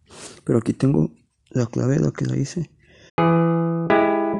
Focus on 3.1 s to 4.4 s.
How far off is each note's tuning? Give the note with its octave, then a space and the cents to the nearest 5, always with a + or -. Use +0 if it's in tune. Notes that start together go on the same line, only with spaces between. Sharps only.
E3 +20 G#4 +0
G#3 +15 E4 +0 G4 +25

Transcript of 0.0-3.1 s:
Pero aquí tengo la clave, la que la hice.